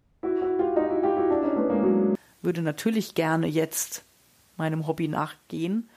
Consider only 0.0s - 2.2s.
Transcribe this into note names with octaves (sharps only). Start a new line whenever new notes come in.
E4 F#4
E4 F#4
F4 G4
D#4 F4
E4 F#4
F4 G4
E4 F#4
D4 E4
C#4 D#4
A3 B3
G#3 A#3
F#3 G#3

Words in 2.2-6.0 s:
würde natürlich gerne jetzt meinem Hobby nachgehen.